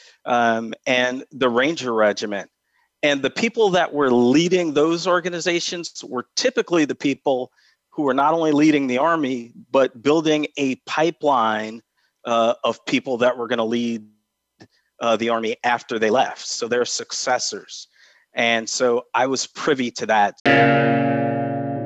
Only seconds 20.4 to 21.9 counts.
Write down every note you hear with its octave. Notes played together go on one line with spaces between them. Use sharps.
A#2 C#3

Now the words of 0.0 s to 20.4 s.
um, and the Ranger Regiment. And the people that were leading those organizations were typically the people who were not only leading the Army, but building a pipeline uh, of people that were going to lead uh, the Army after they left. So they're successors. And so I was privy to that.